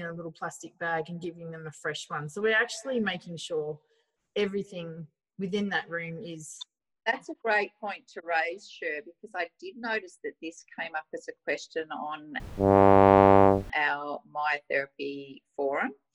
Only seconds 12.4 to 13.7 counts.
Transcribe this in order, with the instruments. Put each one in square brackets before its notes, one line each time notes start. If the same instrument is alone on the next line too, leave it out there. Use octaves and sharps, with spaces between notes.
[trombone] G2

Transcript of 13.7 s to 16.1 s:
our myotherapy forum.